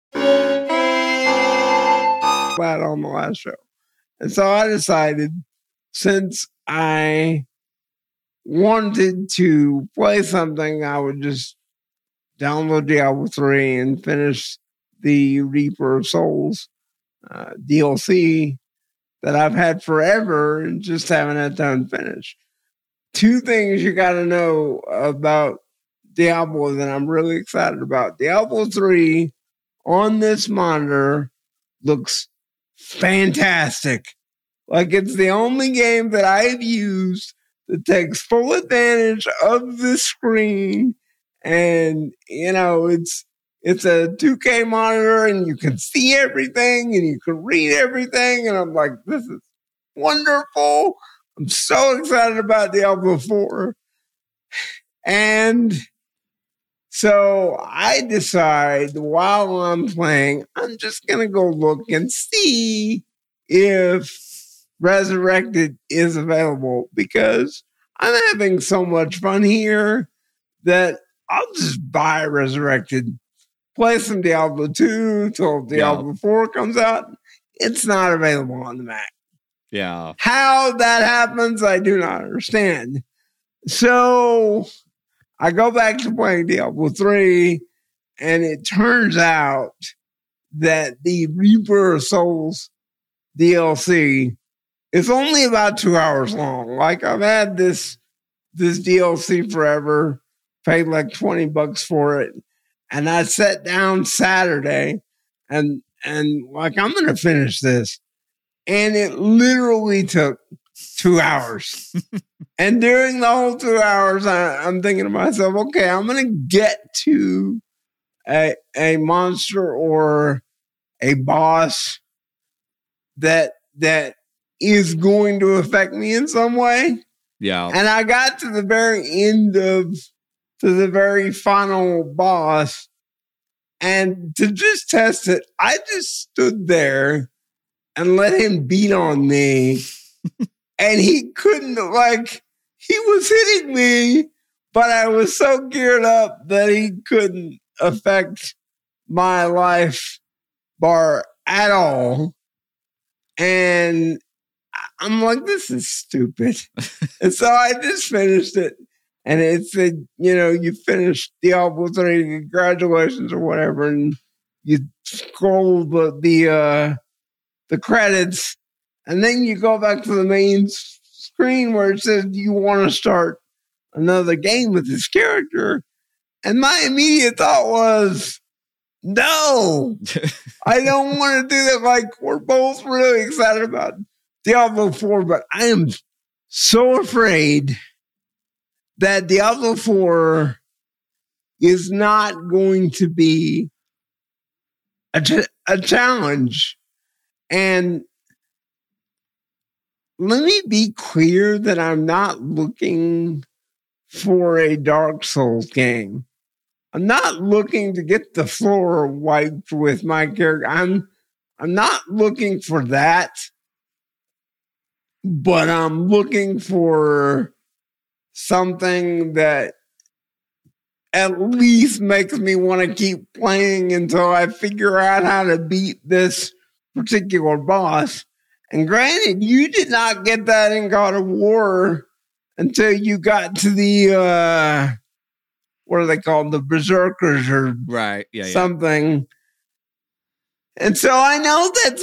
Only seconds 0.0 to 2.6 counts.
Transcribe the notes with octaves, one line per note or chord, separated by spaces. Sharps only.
D2 C#4 C#5
C4 E4 C5
C#2 A5
C#2 D#6